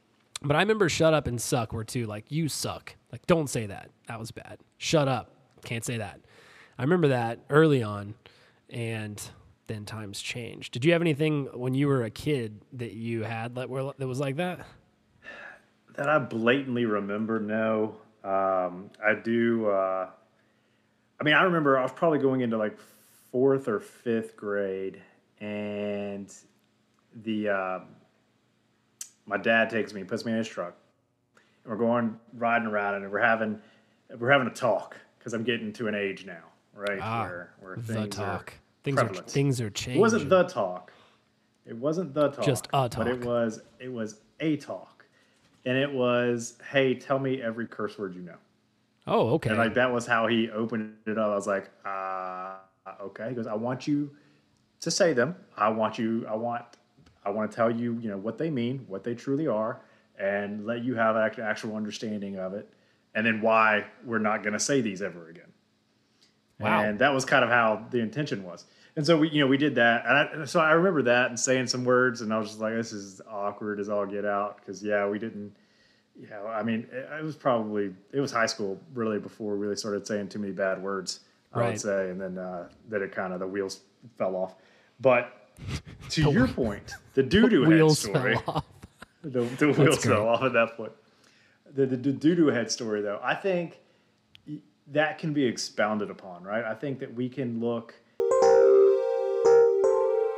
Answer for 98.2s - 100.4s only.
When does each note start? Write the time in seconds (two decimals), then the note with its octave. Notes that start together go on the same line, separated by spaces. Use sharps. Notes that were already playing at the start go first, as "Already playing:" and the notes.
Already playing: G4 A#4
98.31 C5
98.42 G4 A#4
99.45 G4 A#4
99.84 A4 C5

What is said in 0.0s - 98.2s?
But I remember shut up and suck were two like you suck. Like don't say that. That was bad. Shut up. Can't say that. I remember that early on and then times changed. Did you have anything when you were a kid that you had that that was like that? that I blatantly remember. No, um, I do. Uh, I mean, I remember I was probably going into like fourth or fifth grade, and the uh, my dad takes me, puts me in his truck, we're going riding around, and we're having we're having a talk because I'm getting to an age now, right? Ah, where where the things talk. are Things are prevalent. things are It changing. wasn't the talk. It wasn't the talk. Just a talk. But it was it was a talk. And it was, hey, tell me every curse word you know. oh, okay. And like that was how he opened it up. I was like, uh okay. He goes, I want you to say them. I want you I want I want to tell you, you know, what they mean, what they truly are, and let you have act- actual understanding of it, and then why we're not going to say these ever again. Wow. And that was kind of how the intention was. And so we, you know, we did that. And I, so I remember that and saying some words, and I was just like, this is awkward as all get out. Because yeah, we didn't. Yeah, I mean, it, it was probably it was high school really before we really started saying too many bad words. I Right. would say, and then uh, then it kind of the wheels fell off. But to your point, the doo doo head Wheels story fell off. The, the wheels fell off at that point. The the, the doo doo head story though, I think that can be expounded upon, right? I think that we can look